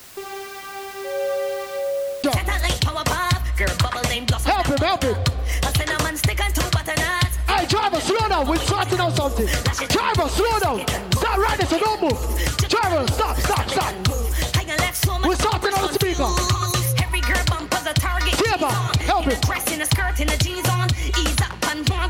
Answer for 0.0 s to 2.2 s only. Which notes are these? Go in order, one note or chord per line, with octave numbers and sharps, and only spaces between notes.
G4
C#5
C#5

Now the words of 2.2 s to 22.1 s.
your job. Satellite power pop. Girl bubble name blossom. Help him, help him. A cinnamon stick and two butternuts. Hey, driver, slow down. We're sorting out something. Driver, slow down. Stop right there, so don't move. Driver, stop, stop, stop. I got left so much We're sorting out the speaker. Every girl bumper's a target. Driver, help him. dress, in a skirt, in a jeans on. Ease up and and